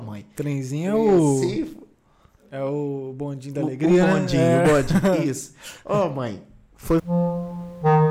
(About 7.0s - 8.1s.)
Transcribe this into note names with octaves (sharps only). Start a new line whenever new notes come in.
F3
D#3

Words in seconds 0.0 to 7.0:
mãe. Trenzinho é o, é o bondinho da o, alegria. o né? bondinho, É. o bondinho, isso. Ó, mãe, foi